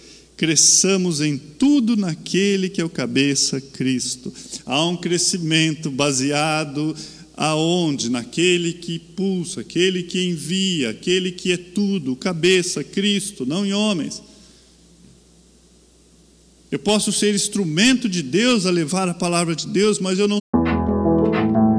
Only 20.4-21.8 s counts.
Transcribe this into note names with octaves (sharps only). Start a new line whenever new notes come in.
E2
E1
E1
E3
A3
A2
A2